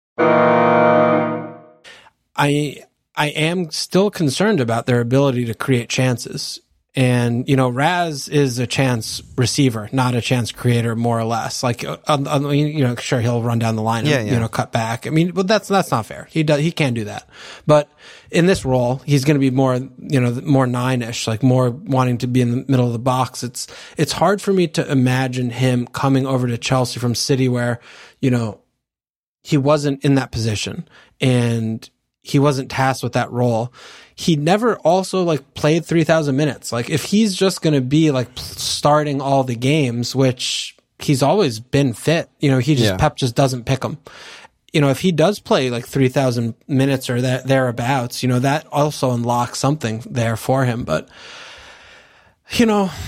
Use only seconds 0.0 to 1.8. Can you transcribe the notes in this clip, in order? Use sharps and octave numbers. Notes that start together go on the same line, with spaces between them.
A#2 D#3 E3 D#4 F4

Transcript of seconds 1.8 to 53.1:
I I am still concerned about their ability to create chances. And, you know, Raz is a chance receiver, not a chance creator, more or less. Like, uh, um, um, you know, sure, he'll run down the line and, yeah. you know, cut back. I mean, but that's, that's not fair. He does, he can do that. But in this role, he's going to be more, you know, more nine-ish, like more wanting to be in the middle of the box. It's, it's hard for me to imagine him coming over to Chelsea from City where, you know, he wasn't in that position and he wasn't tasked with that role. He never also like played 3000 minutes. Like if he's just going to be like starting all the games, which he's always been fit, you know, he just, Yeah. Pep just doesn't pick him. You know, if he does play like 3000 minutes or that thereabouts, you know, that also unlocks something there for him. But, you know,